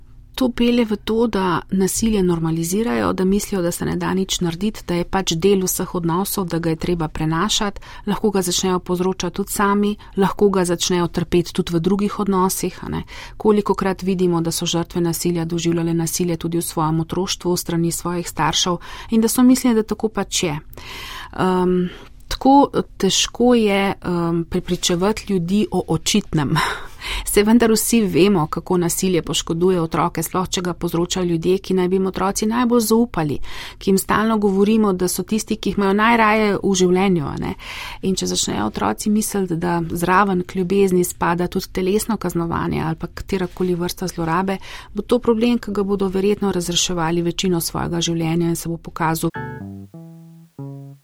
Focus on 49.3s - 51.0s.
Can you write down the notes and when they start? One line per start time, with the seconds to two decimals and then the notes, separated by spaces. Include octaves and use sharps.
49.34 D2 B2 A4 A5 F#6 G#6
49.60 G2
49.94 E3
50.59 C#3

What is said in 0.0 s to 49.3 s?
To pele v to, da nasilje normalizirajo, da mislijo, da se ne da nič narediti, da je pač del vseh odnosov, da ga je treba prenašati, lahko ga začnejo povzročati tudi sami, lahko ga začnejo trpeti tudi v drugih odnosih. Koliko krat vidimo, da so žrtve nasilja doživljale nasilje tudi v svojem otroštvu, v strani svojih staršev in da so mislili, da tako pač je. Um, tako težko je um, prepričevati ljudi o očitnem. Se vendar vsi vemo, kako nasilje poškoduje otroke, sploh če ga povzročajo ljudje, ki naj bi jim otroci najbolj zaupali, ki jim stalno govorimo, da so tisti, ki jih imajo najraje v življenju. Ne? In če začnejo otroci misliti, da zraven k ljubezni spada tudi telesno kaznovanje ali pa katerakoli vrsta zlorabe, bo to problem, ki ga bodo verjetno razreševali večino svojega življenja in se bo pokazal